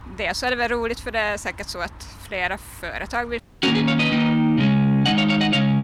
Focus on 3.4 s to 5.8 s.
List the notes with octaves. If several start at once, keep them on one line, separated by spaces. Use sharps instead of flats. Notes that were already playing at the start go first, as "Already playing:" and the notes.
D#3 A#3 C#4 F#4 A#4
G#4 B4
C#5 F5
B4 D#5
D#3 A#3 D#4
C#3 G#3 C#4
D#3 G#3 D#4 D#5 F#5
C#5 F5
C#5 F5
D#5 F#5
C#3 G#3 C#4 C#5 F5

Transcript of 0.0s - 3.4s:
Dels så är det väl roligt för det är säkert så att flera företag vill